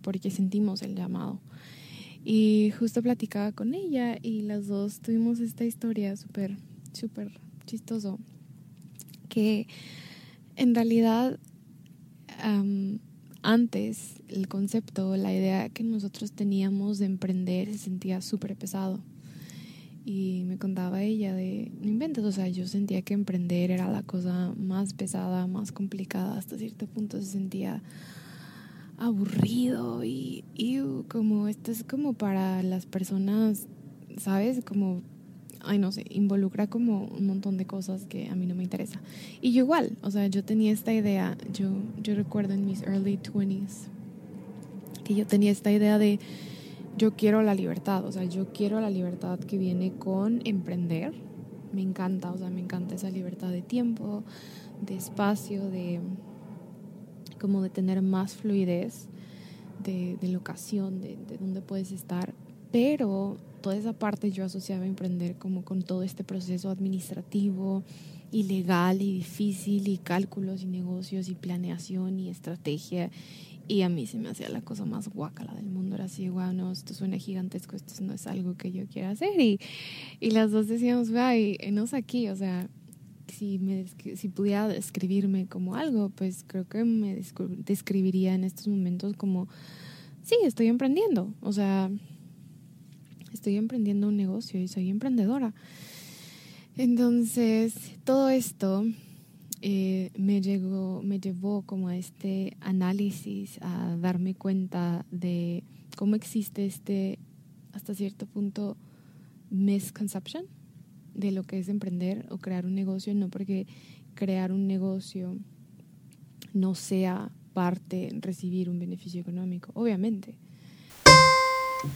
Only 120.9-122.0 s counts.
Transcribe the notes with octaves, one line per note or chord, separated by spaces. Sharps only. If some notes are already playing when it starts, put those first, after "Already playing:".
C5